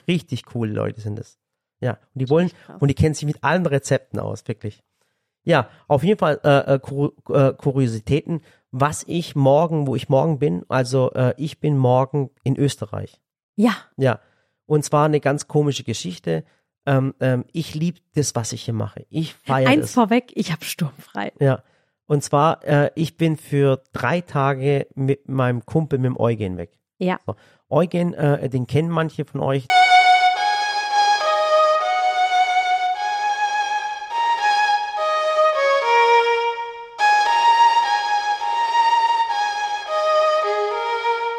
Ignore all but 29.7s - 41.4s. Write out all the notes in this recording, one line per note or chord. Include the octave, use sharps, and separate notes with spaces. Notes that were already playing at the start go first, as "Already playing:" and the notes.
Already playing: F#5
G#5
G#5
D#5
F#5
G#5
A#5
G#5
D#5
C#5
A#4
G#5
A#5
G#5
A#5
G#5
D#5
G#4
A#4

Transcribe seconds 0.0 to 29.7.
Richtig coole Leute sind es. Ja. Und die wollen, und die kennen sich mit allen Rezepten aus, wirklich. Ja, auf jeden Fall äh, äh, äh, Kuriositäten, was ich morgen, wo ich morgen bin, also äh, ich bin morgen in Österreich. ja. Ja, und zwar eine ganz komische Geschichte. Ähm, ähm, ich liebe das, was ich hier mache. Ich feiere Eins das. vorweg, ich habe sturmfrei. Ja, und zwar, äh, ich bin für drei Tage mit meinem Kumpel, mit dem Eugen weg. Ja. So. Eugen, äh, den kennen manche von euch.